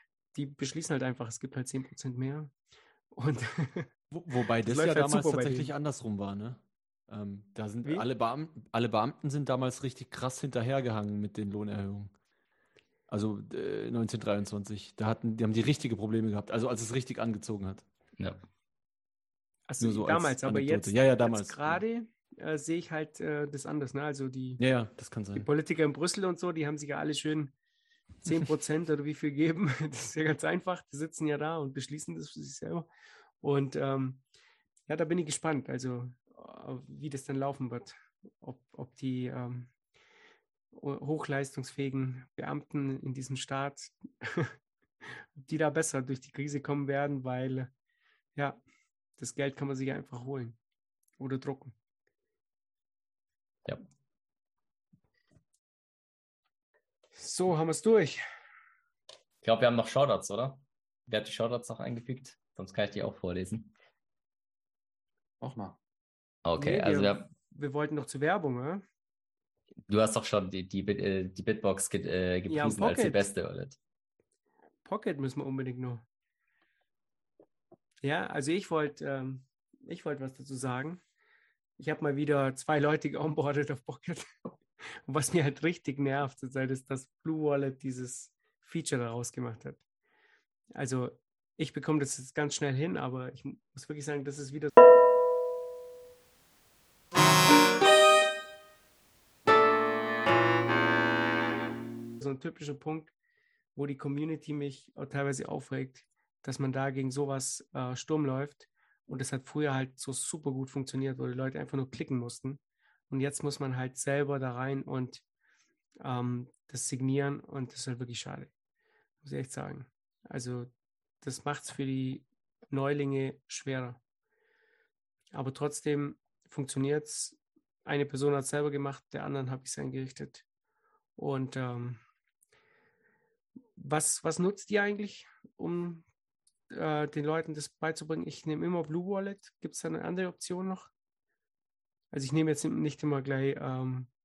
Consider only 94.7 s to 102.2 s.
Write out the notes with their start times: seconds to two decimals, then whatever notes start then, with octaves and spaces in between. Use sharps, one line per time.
94.77 B4 D#5 E5 B5
97.15 A2 C3 D#3 F#3 C5
97.46 A#3 D4 A#4
97.81 G4 D#5 G5 D#6
99.47 A#2 A3 D4 A4
100.26 A#2 E3 C#4
100.67 E2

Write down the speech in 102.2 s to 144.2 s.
so ein typischer Punkt, wo die Community mich auch teilweise aufregt, dass man da gegen sowas äh, Sturm läuft. Und das hat früher halt so super gut funktioniert, wo die Leute einfach nur klicken mussten. Und jetzt muss man halt selber da rein und ähm, das signieren und das ist halt wirklich schade. Muss ich echt sagen. Also das macht es für die Neulinge schwerer. Aber trotzdem funktioniert es. Eine Person hat es selber gemacht, der anderen habe ich es eingerichtet. Und ähm, was, was nutzt ihr eigentlich, um äh, den Leuten das beizubringen? Ich nehme immer Blue Wallet. Gibt es da eine andere Option noch? Also ich nehme jetzt nicht immer gleich ähm,